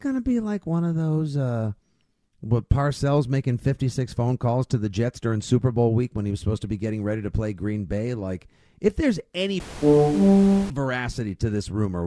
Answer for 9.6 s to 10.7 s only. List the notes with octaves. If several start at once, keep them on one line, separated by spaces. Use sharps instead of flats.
D3
G3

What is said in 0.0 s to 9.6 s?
going to be like one of those, uh, what Parcells making 56 phone calls to the Jets during Super Bowl week when he was supposed to be getting ready to play Green Bay? Like, if there's any